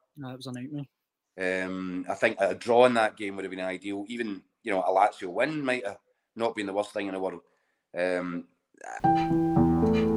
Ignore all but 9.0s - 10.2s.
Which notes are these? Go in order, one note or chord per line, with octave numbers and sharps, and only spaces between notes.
E3 G5
E3
E2
A3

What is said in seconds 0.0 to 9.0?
No, it was a nightmare. Um, I think a draw in that game would have been ideal. Even you know a Lazio win might have not been the worst thing in the world. Um,